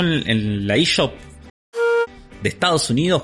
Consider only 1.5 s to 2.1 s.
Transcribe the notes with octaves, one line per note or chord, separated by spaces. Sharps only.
A#4